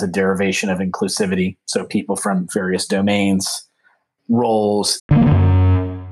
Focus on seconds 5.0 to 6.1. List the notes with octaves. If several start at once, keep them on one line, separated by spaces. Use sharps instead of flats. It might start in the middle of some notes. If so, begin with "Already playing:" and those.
D3
A#3
E3
D3
F#2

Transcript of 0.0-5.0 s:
a derivation of inclusivity. So people from various domains, roles,